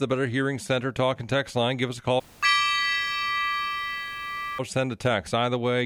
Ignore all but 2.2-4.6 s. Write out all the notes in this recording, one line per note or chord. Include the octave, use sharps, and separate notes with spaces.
D6 G#6 B6 D7 G7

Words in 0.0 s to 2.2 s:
the Better Hearing Center talk and text line. Give us a call